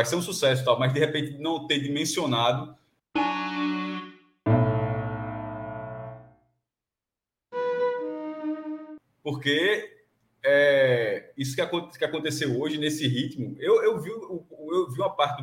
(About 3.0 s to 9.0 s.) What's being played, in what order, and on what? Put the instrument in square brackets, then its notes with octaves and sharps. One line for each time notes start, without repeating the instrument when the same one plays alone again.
[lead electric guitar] F#3 [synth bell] D4 D#7 [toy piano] D#4 G#5
[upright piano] B1 A2
[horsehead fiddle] B4
D#4